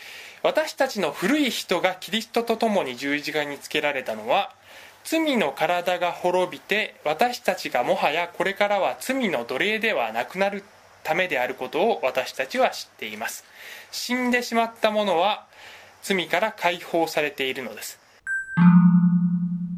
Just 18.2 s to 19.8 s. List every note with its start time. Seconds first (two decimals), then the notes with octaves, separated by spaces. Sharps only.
18.27 G6
18.57 F3 F#3 G#3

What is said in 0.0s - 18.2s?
私たちの古い人がキリストと共に十字架につけられたのは罪の体が滅びて私たちがもはやこれからは罪の奴隷ではなくなるためであることを私たちは知っています。死んでしまった者は罪から解放されているのです。